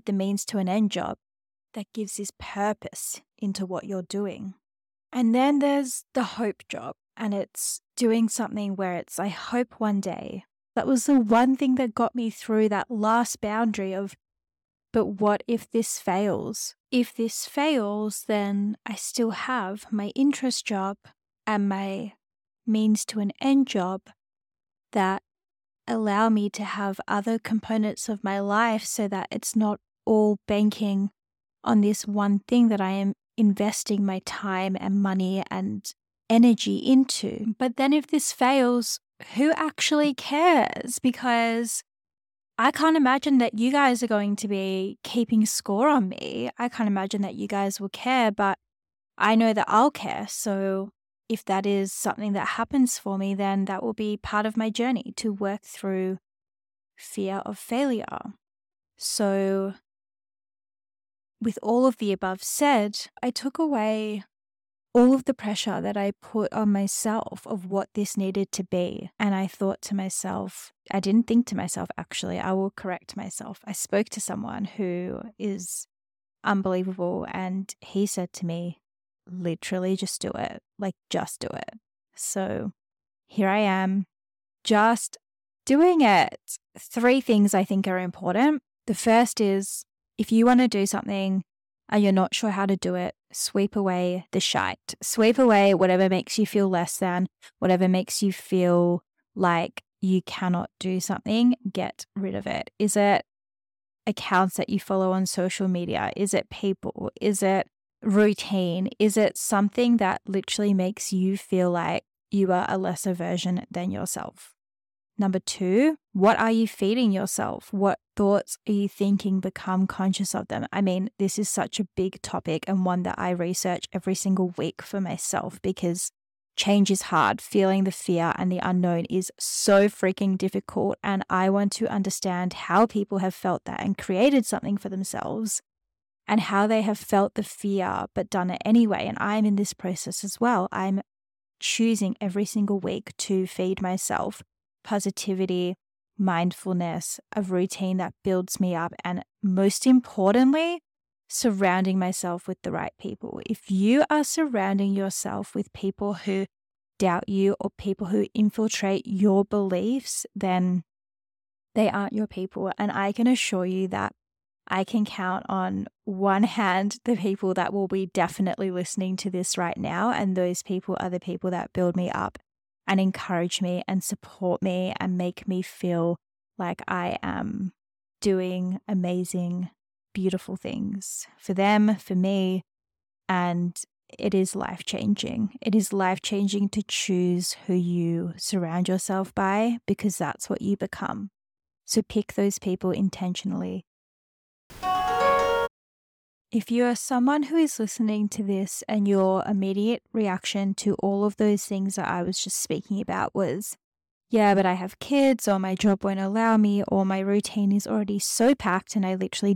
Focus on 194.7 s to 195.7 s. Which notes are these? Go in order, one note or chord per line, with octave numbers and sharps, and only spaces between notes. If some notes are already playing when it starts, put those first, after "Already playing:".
Already playing: D#4
F#4
G#4
A#4
G#3 C#5
A#4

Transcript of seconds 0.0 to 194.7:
the means to an end job that gives this purpose into what you're doing. And then there's the hope job, and it's doing something where it's, I hope one day. That was the one thing that got me through that last boundary of but what if this fails? If this fails, then I still have my interest job and my means to an end job that allow me to have other components of my life so that it's not all banking on this one thing that I am investing my time and money and energy into. But then if this fails, who actually cares? Because I can't imagine that you guys are going to be keeping score on me. I can't imagine that you guys will care, but I know that I'll care. So if that is something that happens for me, then that will be part of my journey to work through fear of failure. So, with all of the above said, I took away all of the pressure that I put on myself of what this needed to be. And I thought to myself, I didn't think to myself, actually, I will correct myself. I spoke to someone who is unbelievable, and he said to me, literally just do it. Like, just do it. So here I am, just doing it. Three things I think are important. The first is if you want to do something and you're not sure how to do it, sweep away the shite. Sweep away whatever makes you feel less than, whatever makes you feel like you cannot do something, get rid of it. Is it accounts that you follow on social media? Is it people? Is it routine? Is it something that literally makes you feel like you are a lesser version than yourself? Number two, what are you feeding yourself? What thoughts are you thinking? Become conscious of them. I mean, this is such a big topic and one that I research every single week for myself because change is hard. Feeling the fear and the unknown is so freaking difficult. And I want to understand how people have felt that and created something for themselves and how they have felt the fear but done it anyway. And I'm in this process as well. I'm choosing every single week to feed myself positivity, mindfulness, a routine that builds me up, and most importantly, surrounding myself with the right people. If you are surrounding yourself with people who doubt you or people who infiltrate your beliefs, then they aren't your people. And I can assure you that I can count on one hand the people that will be definitely listening to this right now. And those people are the people that build me up and encourage me and support me and make me feel like I am doing amazing, beautiful things for them, for me. And it is life changing. It is life changing to choose who you surround yourself by because that's what you become. So pick those people intentionally